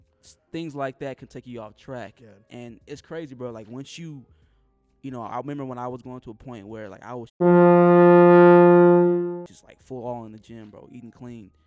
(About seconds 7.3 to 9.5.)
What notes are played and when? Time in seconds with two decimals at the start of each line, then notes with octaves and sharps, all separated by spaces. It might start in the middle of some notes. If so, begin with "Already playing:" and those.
7.42 F3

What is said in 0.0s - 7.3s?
things like that can take you off track. Yeah. And it's crazy, bro. Like once you, you know, I remember when I was going to a point where like I was